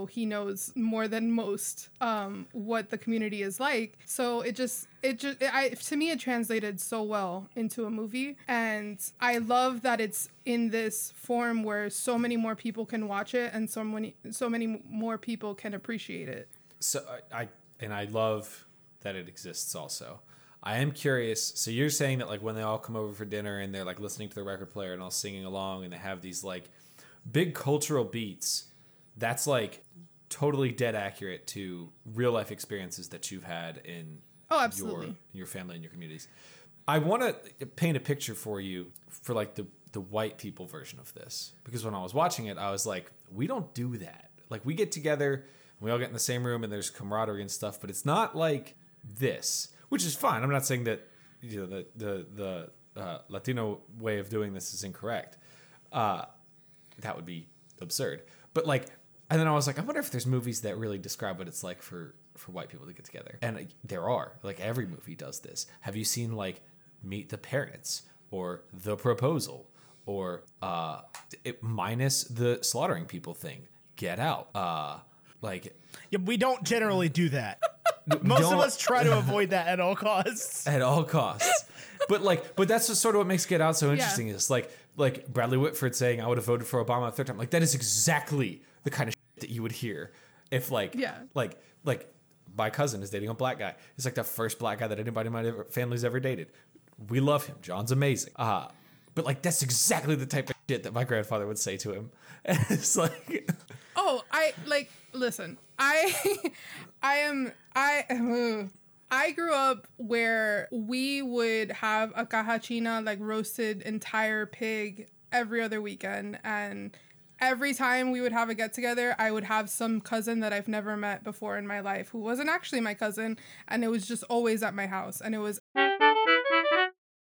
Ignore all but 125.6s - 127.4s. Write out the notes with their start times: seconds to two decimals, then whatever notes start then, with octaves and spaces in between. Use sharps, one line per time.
125.77 C#4 G4
126.01 D4 A4
126.15 A4
126.26 E4 B4
126.45 C#5
126.52 E4
126.64 D5
126.72 E4
126.76 F#4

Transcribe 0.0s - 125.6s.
he knows more than most um, what the community is like. So it just, it just, I to me, it translated so well into a movie, and I love that it's in this form where so many more people can watch it, and so many, so many more people can appreciate it. So I, I and I love that it exists also. I am curious. So you're saying that like when they all come over for dinner and they're like listening to the record player and all singing along and they have these like big cultural beats, that's like totally dead accurate to real life experiences that you've had in Oh, your absolutely. your family and your communities. I want to paint a picture for you for like the the white people version of this because when I was watching it, I was like, we don't do that. Like we get together, we all get in the same room, and there's camaraderie and stuff, but it's not like this, which is fine. I'm not saying that you know the the the uh, Latino way of doing this is incorrect. Uh, that would be absurd. But like, and then I was like, I wonder if there's movies that really describe what it's like for for white people to get together. And there are. Like every movie does this. Have you seen like Meet the Parents or The Proposal or uh, it, minus the slaughtering people thing? Get Out. Uh, like Yeah, we don't generally do that. Most of us try to avoid that at all costs. at all costs. but like, but that's just sort of what makes Get Out so interesting. Is like, like Bradley Whitford saying, "I would have voted for Obama a third time." Like that is exactly the kind of shit that you would hear if, like, Yeah. like, like my cousin is dating a black guy. He's like the first black guy that anybody in my family's ever dated. We love him. John's amazing. Uh but like that's exactly the type of shit that my grandfather would say to him. And it's like, Oh, I like listen. I I am I I grew up where we would have a cajachina like roasted entire pig every other weekend. And every time we would have a get together, I would have some cousin that I've never met before in my life who wasn't actually my cousin and it was just always at my house. And it was